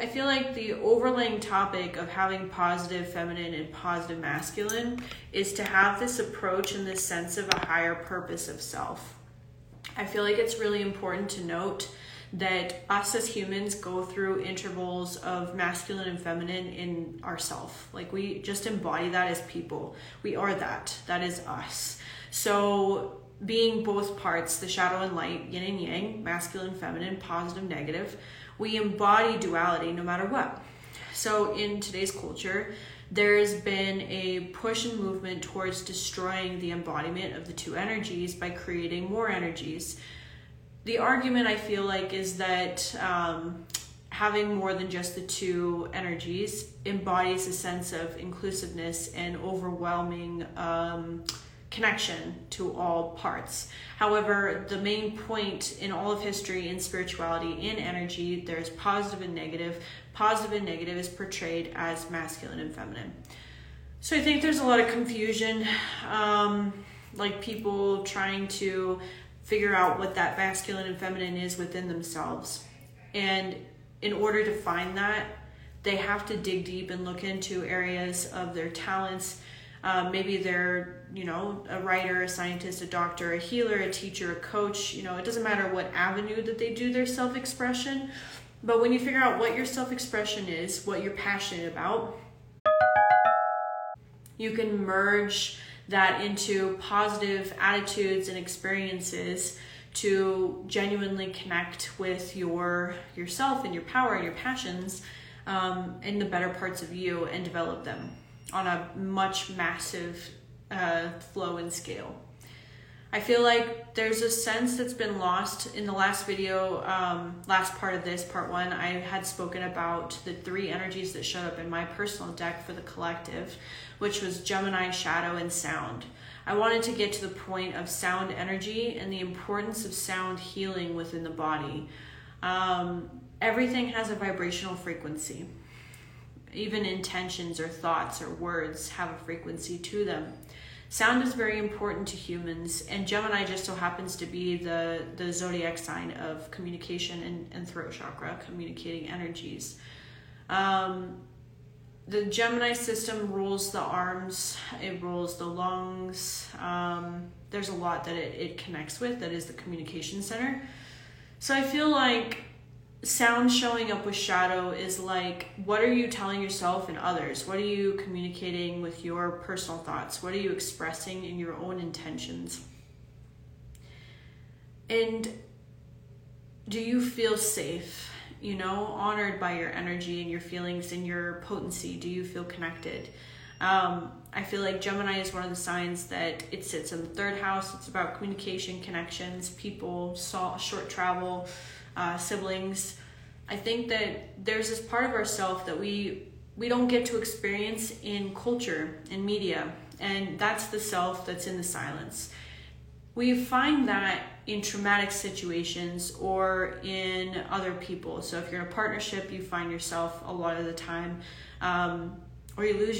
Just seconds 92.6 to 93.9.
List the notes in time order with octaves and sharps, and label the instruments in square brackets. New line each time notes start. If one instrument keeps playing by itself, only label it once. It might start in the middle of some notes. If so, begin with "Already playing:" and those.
[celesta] D#5 D#6
F#5 F#6
G#5 G#6
F#5 F#6
E5 E6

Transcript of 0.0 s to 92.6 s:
feel like the overlaying topic of having positive feminine and positive masculine is to have this approach and this sense of a higher purpose of self. I feel like it's really important to note that us as humans go through intervals of masculine and feminine in ourself. Like we just embody that as people. We are that. That is us. So being both parts, the shadow and light, yin and yang, masculine, feminine, positive, negative, we embody duality no matter what. So in today's culture, there's been a push and movement towards destroying the embodiment of the two energies by creating more energies. The argument I feel like is that um, having more than just the two energies embodies a sense of inclusiveness and overwhelming. Um, connection to all parts. However, the main point in all of history in spirituality in energy, there's positive and negative. Positive and negative is portrayed as masculine and feminine. So I think there's a lot of confusion, um, like people trying to figure out what that masculine and feminine is within themselves. And in order to find that, they have to dig deep and look into areas of their talents um, maybe they're, you know, a writer, a scientist, a doctor, a healer, a teacher, a coach. You know, it doesn't matter what avenue that they do their self expression. But when you figure out what your self expression is, what you're passionate about,